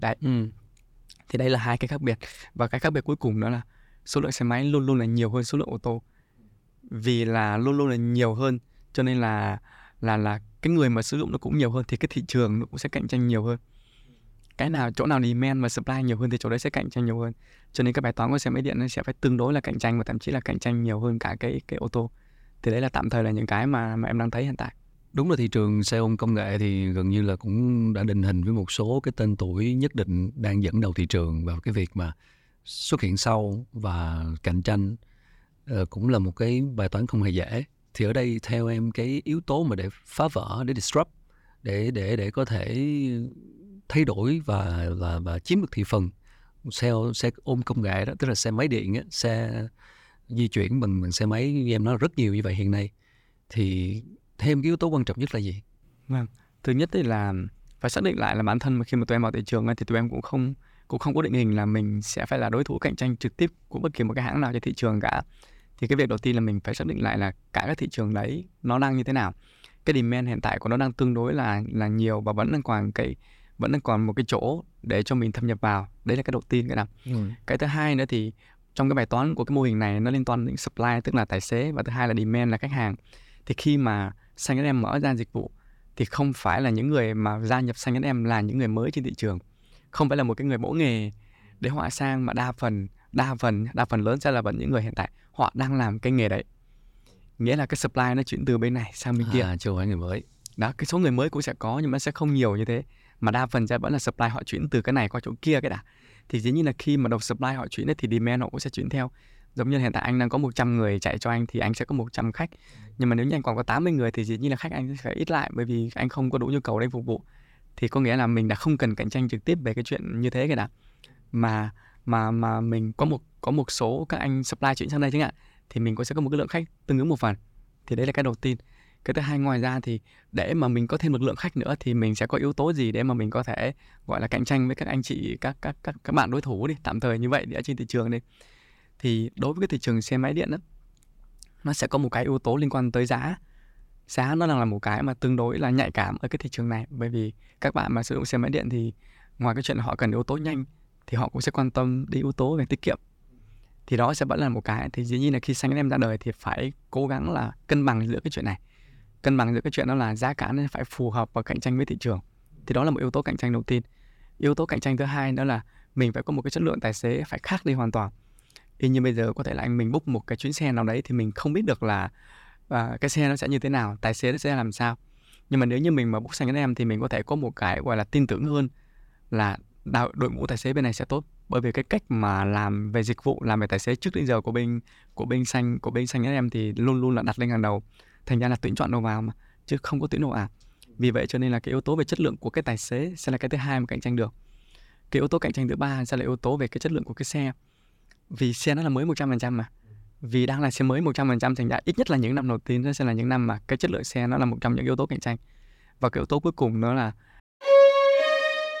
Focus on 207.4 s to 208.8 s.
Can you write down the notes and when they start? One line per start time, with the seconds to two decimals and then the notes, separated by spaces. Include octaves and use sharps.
207.64 C#5
208.17 D#5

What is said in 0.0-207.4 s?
Đấy. Ừ. thì đây là hai cái khác biệt. Và cái khác biệt cuối cùng đó là số lượng xe máy luôn luôn là nhiều hơn số lượng ô tô. Vì là luôn luôn là nhiều hơn cho nên là là là cái người mà sử dụng nó cũng nhiều hơn thì cái thị trường nó cũng sẽ cạnh tranh nhiều hơn. Cái nào, chỗ nào demand và supply nhiều hơn thì chỗ đấy sẽ cạnh tranh nhiều hơn. Cho nên cái bài toán của xe máy điện nó sẽ phải tương đối là cạnh tranh và thậm chí là cạnh tranh nhiều hơn cả cái cái ô tô. Thì đấy là tạm thời là những cái mà mà em đang thấy hiện tại. Đúng là thị trường xe ôm công nghệ thì gần như là cũng đã định hình với một số cái tên tuổi nhất định đang dẫn đầu thị trường và cái việc mà xuất hiện sau và cạnh tranh. Ờ, cũng là một cái bài toán không hề dễ thì ở đây theo em cái yếu tố mà để phá vỡ để disrupt để để để có thể thay đổi và và và chiếm được thị phần xe xe ôm công nghệ đó tức là xe máy điện á, xe di chuyển bằng, bằng xe máy như em nói rất nhiều như vậy hiện nay thì thêm cái yếu tố quan trọng nhất là gì? Vâng, thứ nhất thì là phải xác định lại là bản thân mà khi mà tụi em vào thị trường thì tụi em cũng không cũng không có định hình là mình sẽ phải là đối thủ cạnh tranh trực tiếp của bất kỳ một cái hãng nào trên thị trường cả thì cái việc đầu tiên là mình phải xác định lại là cả các thị trường đấy nó đang như thế nào. Cái demand hiện tại của nó đang tương đối là là nhiều và vẫn đang còn cái vẫn đang còn một cái chỗ để cho mình thâm nhập vào. Đấy là cái đầu tiên cái nào. Ừ. cái thứ hai nữa thì trong cái bài toán của cái mô hình này nó liên quan đến supply tức là tài xế và thứ hai là demand là khách hàng. Thì khi mà xanh em mở ra dịch vụ thì không phải là những người mà gia nhập xanh em là những người mới trên thị trường. Không phải là một cái người mẫu nghề để họ sang mà đa phần đa phần đa phần lớn sẽ là vẫn những người hiện tại. Họ đang làm cái nghề đấy. Nghĩa là cái supply nó chuyển từ bên này sang bên kia. à, chưa phải người mới. Đó cái số người mới cũng sẽ có nhưng mà sẽ không nhiều như thế. Mà đa phần sẽ vẫn là supply họ chuyển từ cái này qua chỗ kia cái đã. Thì dĩ nhiên là khi mà đầu supply họ chuyển thì demand họ cũng sẽ chuyển theo. Giống như hiện tại anh đang có 100 người chạy cho anh thì anh sẽ có 100 khách. Nhưng mà nếu như anh còn có 80 người thì dĩ nhiên là khách anh sẽ ít lại bởi vì anh không có đủ nhu cầu để phục vụ. Thì có nghĩa là mình đã không cần cạnh tranh trực tiếp về cái chuyện như thế cái đã. Mà mà mà mình có một có một số các anh supply chuyển sang đây chẳng hạn, thì mình cũng sẽ có một cái lượng khách tương ứng một phần. Thì đấy là cái đầu tiên. Cái thứ hai, ngoài ra thì để mà mình có thêm một lượng khách nữa thì mình sẽ có yếu tố gì để mà mình có thể, gọi là, cạnh tranh với các anh chị, các các các các bạn đối thủ đi, tạm thời như vậy ở trên thị trường đi. Thì đối với cái thị trường xe máy điện đó nó sẽ có một cái yếu tố liên quan tới giá. Giá nó đang là một cái mà tương đối là nhạy cảm ở cái thị trường này, bởi vì các bạn mà sử dụng xe máy điện thì ngoài cái chuyện họ cần yếu tố nhanh thì họ cũng sẽ quan tâm đến yếu tố về tiết kiệm. Thì đó sẽ vẫn là một cái. Thì dĩ nhiên là khi xanh em ra đời thì phải cố gắng là cân bằng giữa cái chuyện này. Cân bằng giữa cái chuyện đó là giá cả nên phải phù hợp và cạnh tranh với thị trường. Thì đó là một yếu tố cạnh tranh đầu tiên. Yếu tố cạnh tranh thứ hai đó là mình phải có một cái chất lượng tài xế phải khác đi hoàn toàn. Y như bây giờ có thể là anh mình book một cái chuyến xe nào đấy thì mình không biết được là à, cái xe nó sẽ như thế nào tài xế nó sẽ làm sao. Nhưng mà nếu như mình mà book sang anh em thì mình có thể có một cái gọi là tin tưởng hơn là đội ngũ tài xế bên này sẽ tốt. Bởi vì cái cách mà làm về dịch vụ, làm về tài xế trước đến giờ của bên của bên xanh, của bên xanh em thì luôn luôn là đặt lên hàng đầu. Thành ra là tuyển chọn đầu vào mà, chứ không có tuyển đầu à. Vì vậy cho nên là cái yếu tố về chất lượng của cái tài xế sẽ là cái thứ hai mà cạnh tranh được. Cái yếu tố cạnh tranh thứ ba sẽ là yếu tố về cái chất lượng của cái xe. Vì xe nó là mới 100% mà. Vì đang là xe mới 100% thành ra ít nhất là những năm đầu tiên nó sẽ là những năm mà cái chất lượng xe nó là một trong những yếu tố cạnh tranh. Và cái yếu tố cuối cùng đó là